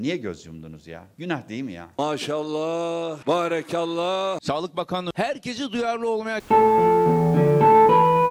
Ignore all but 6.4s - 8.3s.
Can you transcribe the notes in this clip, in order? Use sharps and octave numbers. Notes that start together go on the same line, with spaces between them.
A2 A4
F3
E2
D3 F3
A2 A4
E3 B4